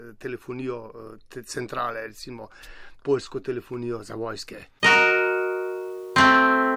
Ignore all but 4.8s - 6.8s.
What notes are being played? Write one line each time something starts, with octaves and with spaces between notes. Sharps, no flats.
F#4 A#4 D#5
A3 C4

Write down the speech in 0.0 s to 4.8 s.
telefonijo, te centrale, recimo polsko telefonijo za vojske.